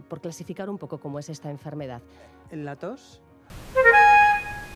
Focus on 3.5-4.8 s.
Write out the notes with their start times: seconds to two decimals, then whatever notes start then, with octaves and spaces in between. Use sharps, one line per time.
3.75 C5
3.83 A#4
3.92 G#5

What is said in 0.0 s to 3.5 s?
por clasificar un poco cómo es esta enfermedad? La tos,